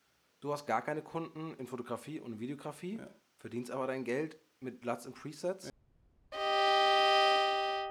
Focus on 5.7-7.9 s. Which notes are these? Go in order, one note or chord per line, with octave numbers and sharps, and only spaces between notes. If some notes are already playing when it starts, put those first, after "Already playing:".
G4 D#5